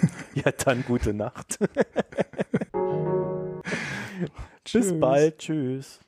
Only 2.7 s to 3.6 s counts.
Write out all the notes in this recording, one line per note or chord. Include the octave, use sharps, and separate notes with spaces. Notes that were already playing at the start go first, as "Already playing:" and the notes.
F#3 G#4
D#3
F#3
F#3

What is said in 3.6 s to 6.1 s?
Bis bald. Tschüss.